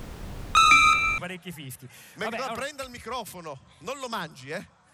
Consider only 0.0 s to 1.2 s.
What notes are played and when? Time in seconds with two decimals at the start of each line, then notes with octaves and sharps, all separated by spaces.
0.55 D#6 E6
0.71 D7